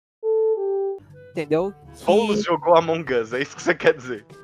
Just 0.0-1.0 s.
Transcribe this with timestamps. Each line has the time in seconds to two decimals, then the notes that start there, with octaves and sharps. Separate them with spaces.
0.23 A4
0.57 G4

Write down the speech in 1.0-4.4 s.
entendeu? Que... Boulos jogou Among Us, é isso que você quer dizer.